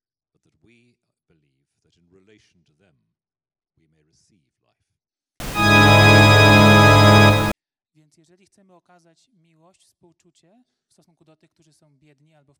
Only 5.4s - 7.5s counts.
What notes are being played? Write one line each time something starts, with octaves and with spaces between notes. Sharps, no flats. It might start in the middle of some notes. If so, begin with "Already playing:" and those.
G#2 D3 G#3 E4 G#5 D#6